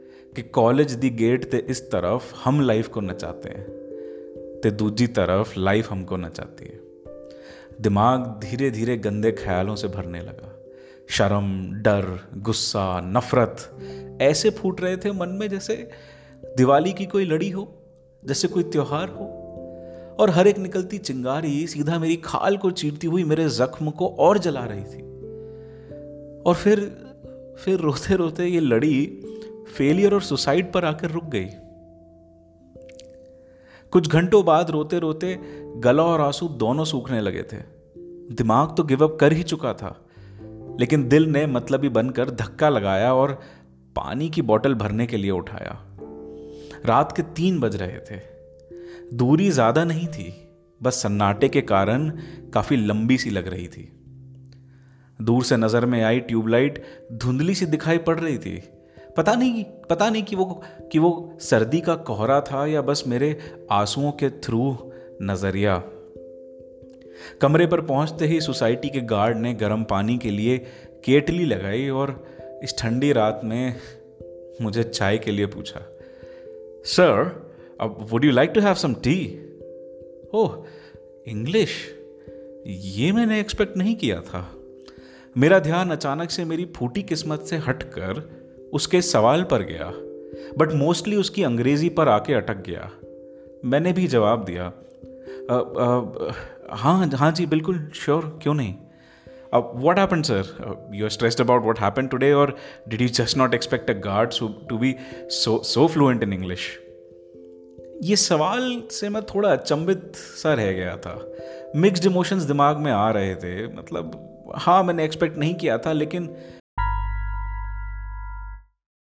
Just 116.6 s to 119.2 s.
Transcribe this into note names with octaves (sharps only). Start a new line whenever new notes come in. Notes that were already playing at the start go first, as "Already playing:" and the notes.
G1 A#5 B5 F6 G#6 B6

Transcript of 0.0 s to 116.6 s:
कि कॉलेज दी गेट ते इस तरफ़ हम लाइफ को नचाते हैं, ते दूजी तरफ़ लाइफ हमको नचाती है। दिमाग धीरे धीरे गंदे ख्यालों से भरने लगा। शर्म, डर, गुस्सा, नफरत ऐसे फूट रहे थे मन में जैसे दिवाली की कोई लड़ी हो, जैसे कोई त्योहार हो। और हर एक निकलती चिंगारी सीधा मेरी खाल को चीरती हुई मेरे जख्म को और जला रही थी। और फिर फिर रोते रोते ये लड़ी फेलियर और सुसाइड पर आकर रुक गई। कुछ घंटों बाद रोते रोते गला और आँसू दोनों सूखने लगे थे। दिमाग तो गिवअप कर ही चुका था, लेकिन दिल ने मतलबी बनकर धक्का लगाया और पानी की बोतल भरने के लिए उठाया। रात के तीन बज रहे थे। दूरी ज़्यादा नहीं थी, बस सन्नाटे के कारण काफ़ी लंबी सी लग रही थी। दूर से नज़र में आई ट्यूबलाइट धुंधली सी दिखाई पड़ रही थी। पता नहीं पता नहीं कि वो कि वो सर्दी का कोहरा था या बस मेरे आंसुओं के थ्रू नज़रिया। कमरे पर पहुँचते ही सोसाइटी के गार्ड ने गर्म पानी के लिए केटली लगाई और इस ठंडी रात में मुझे चाय के लिए पूछा सर अब would you like to have some tea oh English ये मैंने एक्सपेक्ट नहीं किया था। मेरा ध्यान अचानक से मेरी फूटी किस्मत से हटकर उसके सवाल पर गया बट मोस्टली उसकी अंग्रेज़ी पर आके अटक गया। मैंने भी जवाब दिया आ, आ, हाँ हाँ जी बिल्कुल श्योर क्यों नहीं? अब what happen sir you are stressed about what happen today और did you just not expect a guard to be so so fluent in English ये सवाल से मैं थोड़ा अचंभित सा रह गया था। मिक्सड इमोशंस दिमाग में आ रहे थे मतलब हाँ मैंने एक्सपेक्ट नहीं किया था लेकिन